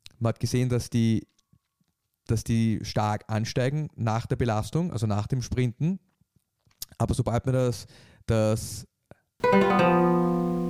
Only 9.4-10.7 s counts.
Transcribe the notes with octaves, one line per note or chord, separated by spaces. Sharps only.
B4
G3
F4
B3
F3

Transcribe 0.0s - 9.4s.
man hat gesehen, dass die, dass die stark ansteigen nach der Belastung, also nach dem Sprinten. Aber sobald man das, das